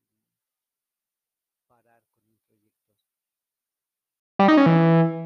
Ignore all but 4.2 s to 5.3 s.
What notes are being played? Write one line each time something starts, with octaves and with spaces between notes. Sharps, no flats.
G3
D#4
C#4
E3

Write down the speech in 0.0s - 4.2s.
parar con introyectos